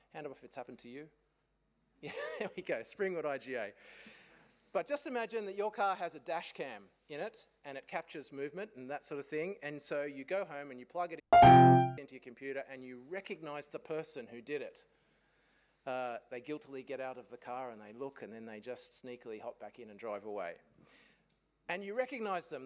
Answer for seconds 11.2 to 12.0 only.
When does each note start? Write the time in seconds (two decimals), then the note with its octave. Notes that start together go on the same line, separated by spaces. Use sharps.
11.33 F5
11.42 C3 F3 G5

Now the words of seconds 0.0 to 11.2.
Hand up if it's happened to you. Yeah, there we go, Springwood IGA. But just imagine that your car has a dash cam in it, and it captures movement and that sort of thing, and so you go home and you plug it